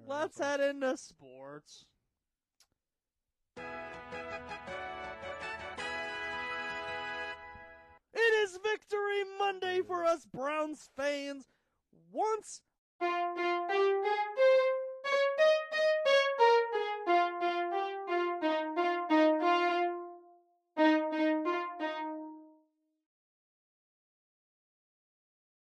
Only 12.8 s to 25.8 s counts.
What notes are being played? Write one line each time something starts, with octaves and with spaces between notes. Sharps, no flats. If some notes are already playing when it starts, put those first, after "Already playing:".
F4
F4
G4
G#4
C5
C#5
D#5
D#5
C#5
A#4
G#4
F4
F4
G4
F4
D#4
F4
D#4
F4
D#4
D#4
F4
D#4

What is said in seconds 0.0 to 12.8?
Let's head into sports. It is Victory Monday for us Browns fans. Once